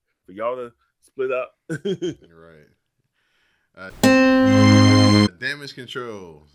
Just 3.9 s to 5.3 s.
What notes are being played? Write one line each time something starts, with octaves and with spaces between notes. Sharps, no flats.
C4
G#2 C6 C7